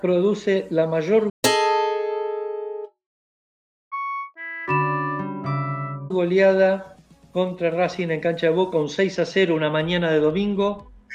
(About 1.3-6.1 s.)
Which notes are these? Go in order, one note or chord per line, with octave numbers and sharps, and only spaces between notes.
G#4 A4 D#5
C#6
E4
D3 C#4 F#4 D5 B5 E7
G3
C#3 E5 D6